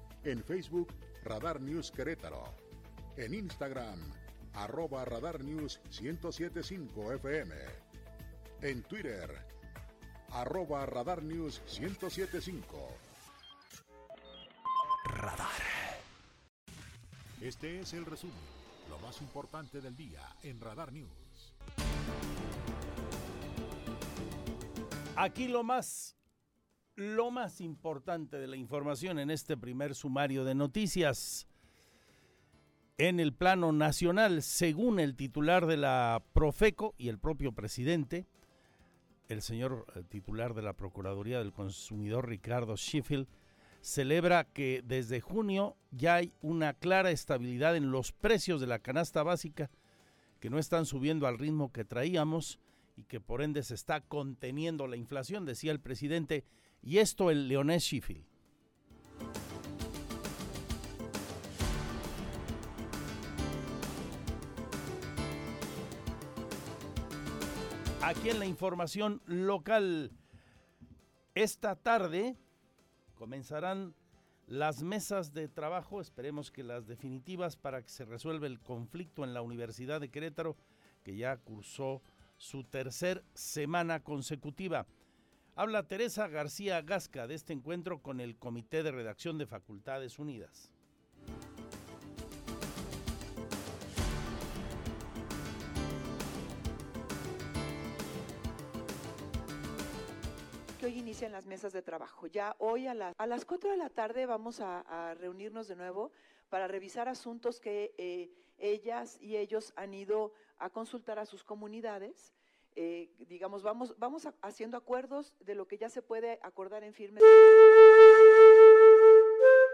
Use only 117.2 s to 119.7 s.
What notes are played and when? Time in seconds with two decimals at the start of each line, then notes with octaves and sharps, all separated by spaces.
117.21 A4
119.41 C5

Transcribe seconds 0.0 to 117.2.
En Facebook, Radar News Querétaro. En Instagram, arroba Radar News 1075 FM. En Twitter, arroba Radar News 1075. Radar. Este es el resumen, lo más importante del día en Radar News. Aquí lo más lo más importante de la información en este primer sumario de noticias. En el plano nacional, según el titular de la Profeco y el propio presidente, el señor eh, titular de la Procuraduría del Consumidor, Ricardo Sheffield, celebra que desde junio ya hay una clara estabilidad en los precios de la canasta básica, que no están subiendo al ritmo que traíamos y que por ende se está conteniendo la inflación, decía el presidente, y esto el Leonés Sheffield. Aquí en la información local, esta tarde comenzarán las mesas de trabajo, esperemos que las definitivas para que se resuelva el conflicto en la Universidad de Querétaro, que ya cursó su tercer semana consecutiva. Habla Teresa García Gasca de este encuentro con el Comité de Redacción de Facultades Unidas. Que hoy inician las mesas de trabajo. Ya hoy a, las a las 4 de la tarde vamos a, reunirnos de nuevo para revisar asuntos que eh, ellas y ellos han ido a consultar a sus comunidades eh, digamos, vamos, vamos haciendo acuerdos de lo que ya se puede acordar en firme,